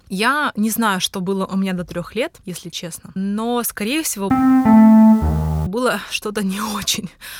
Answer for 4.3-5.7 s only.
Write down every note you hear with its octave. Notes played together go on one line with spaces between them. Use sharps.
C4
A3
D#2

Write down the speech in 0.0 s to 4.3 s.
Я не знаю, что было у меня до трех лет, если честно, но, скорее всего,